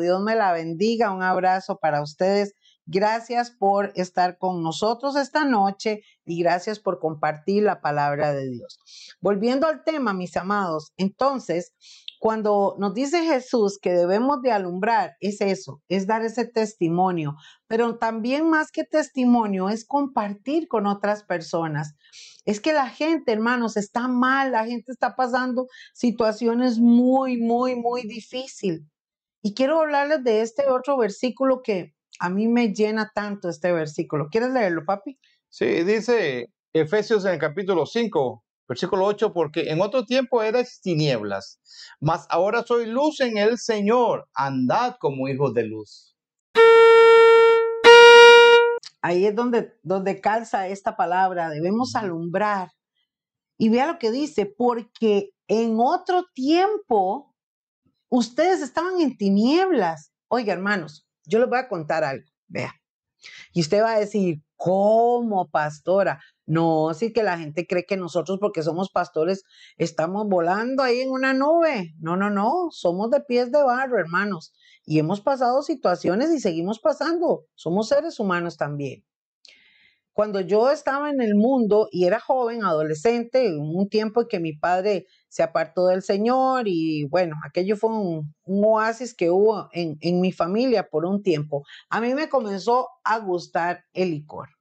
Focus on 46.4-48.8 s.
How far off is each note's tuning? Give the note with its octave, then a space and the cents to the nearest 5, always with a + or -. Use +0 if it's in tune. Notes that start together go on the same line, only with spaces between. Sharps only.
A#4 -35
A#4 +25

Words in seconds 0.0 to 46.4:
Dios me la bendiga. Un abrazo para ustedes. Gracias por estar con nosotros esta noche y gracias por compartir la palabra de Dios. Volviendo al tema, mis amados, entonces, cuando nos dice Jesús que debemos de alumbrar, es eso, es dar ese testimonio, pero también más que testimonio es compartir con otras personas. Es que la gente, hermanos, está mal, la gente está pasando situaciones muy, muy, muy difíciles. Y quiero hablarles de este otro versículo que a mí me llena tanto este versículo. ¿Quieres leerlo, papi? Sí, dice Efesios en el capítulo 5, Versículo 8, porque en otro tiempo eres tinieblas, mas ahora soy luz en el Señor, andad como hijos de luz.